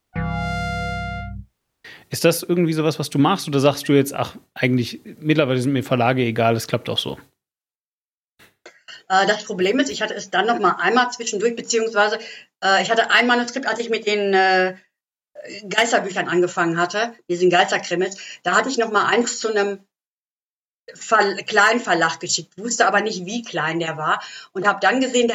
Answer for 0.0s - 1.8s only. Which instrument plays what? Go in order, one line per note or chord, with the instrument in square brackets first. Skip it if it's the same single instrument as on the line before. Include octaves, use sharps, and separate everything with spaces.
[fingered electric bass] B1 G2 [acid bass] E3 [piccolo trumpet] F5